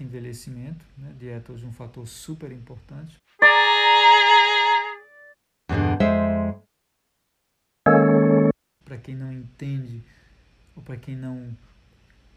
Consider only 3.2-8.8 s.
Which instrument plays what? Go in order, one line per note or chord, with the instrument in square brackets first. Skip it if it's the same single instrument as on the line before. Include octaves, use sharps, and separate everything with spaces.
[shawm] G#4 [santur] D5 [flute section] A#5
[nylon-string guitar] E2 G2 B2 D3
F2 G#3 C5 E5
[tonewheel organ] D#3 G#3 A#3 C#4 A4 C#5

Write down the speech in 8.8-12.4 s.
para quem não entende ou para quem não